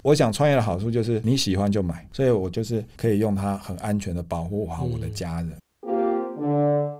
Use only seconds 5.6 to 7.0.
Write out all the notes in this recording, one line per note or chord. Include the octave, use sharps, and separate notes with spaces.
A#3 C4 F4 G4
D3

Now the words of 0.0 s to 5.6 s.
我想创业的好处就是你喜欢就买，所以我就是可以用它很安全的保护好我的家人。